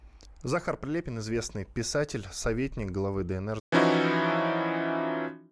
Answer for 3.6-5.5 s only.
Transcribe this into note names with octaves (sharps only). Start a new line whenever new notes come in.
E3 F3 C#4 D#4 E4 F#4